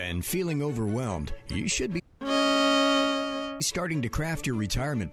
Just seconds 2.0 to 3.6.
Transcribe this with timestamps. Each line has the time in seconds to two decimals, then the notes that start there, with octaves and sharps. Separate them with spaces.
2.24 C#4 D#5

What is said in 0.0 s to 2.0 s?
and feeling overwhelmed. You should be